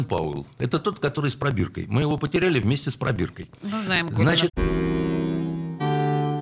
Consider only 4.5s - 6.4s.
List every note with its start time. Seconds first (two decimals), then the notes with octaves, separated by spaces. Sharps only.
4.57 C2 F#2 D3 E3
5.80 D2 D3 G4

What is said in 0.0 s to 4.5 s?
Пауэлл. Это тот, который с пробиркой. Мы его потеряли вместе с пробиркой. Мы знаем Колина